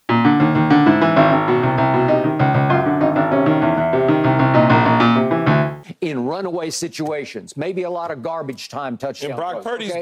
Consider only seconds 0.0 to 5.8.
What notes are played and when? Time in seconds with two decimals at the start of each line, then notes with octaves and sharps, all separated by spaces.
0.09 A#2
0.25 D3
0.40 D#2
0.55 D#2
0.70 D3
0.86 G#2 E4
1.01 E3
1.16 G#1
1.32 G#1
1.48 B2
1.63 C2
1.78 C2
1.94 B2
2.08 C3 D#4
2.24 D#3
2.39 C#2
2.54 C#2
2.70 F#2 F4
2.86 D3
3.01 G#1 D#4
3.16 G#1 D4
3.31 C3 C#4
3.46 D#3
3.62 E2
3.78 E2
3.93 C3
4.08 D#3
4.24 C2
4.39 C2
4.54 A#2 D#4
4.70 A#1
4.85 A#1
5.00 A#2
5.15 C3
5.31 E3
5.47 D2